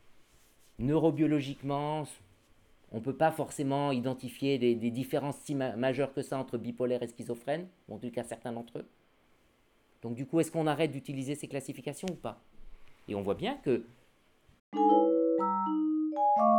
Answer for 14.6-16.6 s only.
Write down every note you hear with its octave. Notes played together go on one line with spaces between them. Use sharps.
G#3 D4 D#4 A4 G#5
E4 B4 C#5
G3 A#5 E6
D#4
D5 G#5
A3 D#5 F5 C#6 D6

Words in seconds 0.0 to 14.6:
neurobiologiquement, on ne peut pas forcément identifier des, différences si majeures que ça entre bipolaire et schizophrène, en tout cas certains d'entre eux. Donc du coup, est-ce qu'on arrête d'utiliser ces classifications ou pas? Et on voit bien que